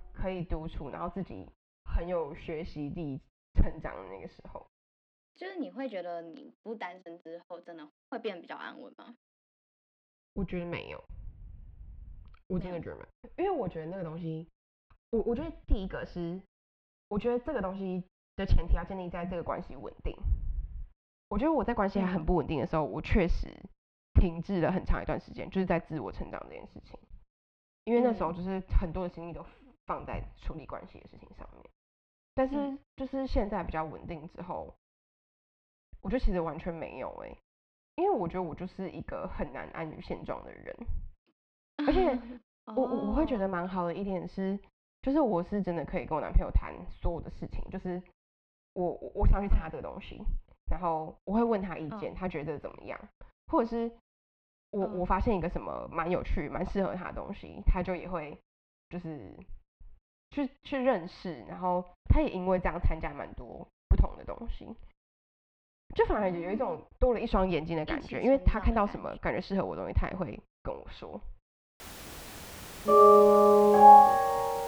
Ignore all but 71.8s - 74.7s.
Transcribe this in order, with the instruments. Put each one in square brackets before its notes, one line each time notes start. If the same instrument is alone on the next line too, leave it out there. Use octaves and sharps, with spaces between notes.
[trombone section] G#3 [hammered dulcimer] D5
[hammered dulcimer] C#5 G5 G#5
A#4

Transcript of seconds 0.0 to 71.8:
可以独处，然后自己很有学习力。成长的那个时候，就是你会觉得你不单身之后，真的会变得比较安稳吗？我觉得没有，我真的觉得没有，因为我觉得那个东西，我我觉得第一个是，我觉得这个东西的前提要建立在这个关系稳定。我觉得我在关系还很不稳定的时候，我确实停滞了很长一段时间，就是在自我成长这件事情，因为那时候就是很多的心力都放在处理关系的事情上面。但是就是现在比较稳定之后，我觉得其实完全没有哎。因为我觉得我就是一个很难安于现状的人，而且我我我会觉得蛮好的一点是，就是我是真的可以跟我男朋友谈所有的事情，就是我我想去参加这个东西，然后我会问他意见，他觉得怎么样，或者是我我发现一个什么蛮有趣、蛮适合他的东西，他就也会就是去去认识，然后他也因为这样参加蛮多不同的东西。就反而有一种多了一双眼睛的感觉，因为他看到什么感觉适合我的东西，他也会跟我说。